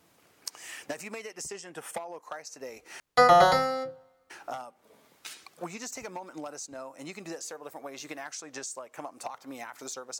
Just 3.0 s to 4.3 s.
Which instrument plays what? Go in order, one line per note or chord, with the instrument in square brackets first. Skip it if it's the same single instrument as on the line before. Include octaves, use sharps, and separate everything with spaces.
[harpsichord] B3
F3
F#3
C4